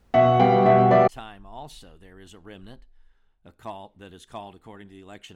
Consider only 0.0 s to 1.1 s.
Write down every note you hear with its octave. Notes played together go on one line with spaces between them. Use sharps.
B2 E5 F#5
G3 B3 F5 G5
B2 E5 F#5
G3 B3 D5 E5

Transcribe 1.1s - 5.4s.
time also, there is a remnant a call that is called according to the election